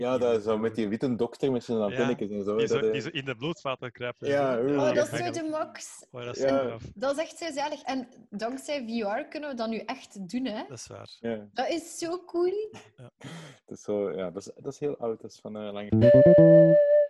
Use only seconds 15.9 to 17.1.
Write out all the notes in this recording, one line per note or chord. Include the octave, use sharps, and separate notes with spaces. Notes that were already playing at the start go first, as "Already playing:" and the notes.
A2
B2 D5
C3
F3
E3